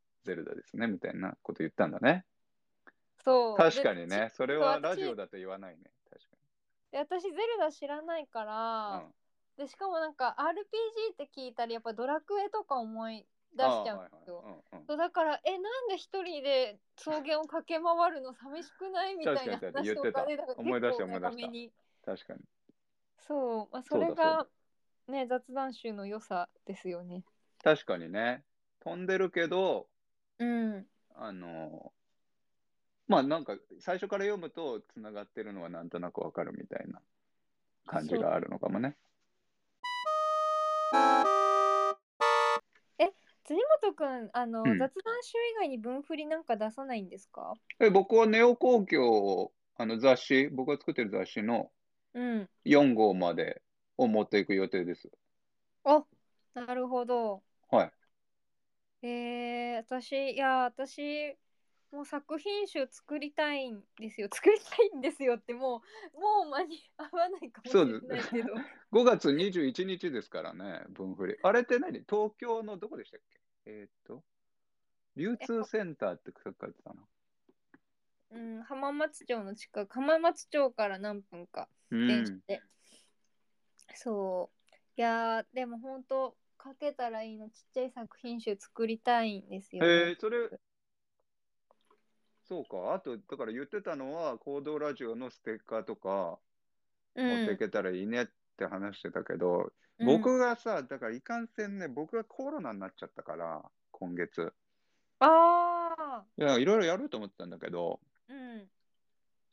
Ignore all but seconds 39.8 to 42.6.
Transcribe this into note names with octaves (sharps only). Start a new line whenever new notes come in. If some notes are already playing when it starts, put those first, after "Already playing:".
B5
D#5
C4 C#4 E4 A4 G5 G#5
G4 D#5
A#4 D5 A5 B5 C#6 D#6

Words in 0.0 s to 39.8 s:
ゼルダですね、みたいなこと言ったんだね。そう。確かにね、それは私ラジオだと言わないね。確で私ゼルダ知らないから、かに。でしかもなんか RPG って聞いたらやっぱドラクエとか思い出しちゃうんでだからえなんで一人で草原を駆け回るの寂しくない？みたいな話とかでだから思い出した思いに。確かに。そう、まあ、それがね雑談集の良さですよね。確かにね。飛んでるけど、うんあの、まあなんか最初から読むとつながってるのはなんとなくわかるみたいな感じがあるのかもね。